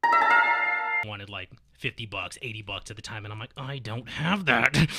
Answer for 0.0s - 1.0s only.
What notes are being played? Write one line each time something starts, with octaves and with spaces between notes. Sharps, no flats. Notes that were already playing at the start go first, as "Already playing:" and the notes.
A#5
E5
A5
F5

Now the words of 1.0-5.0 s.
wanted like 50 bucks, 80 bucks at the time, and I'm like, I don't have that.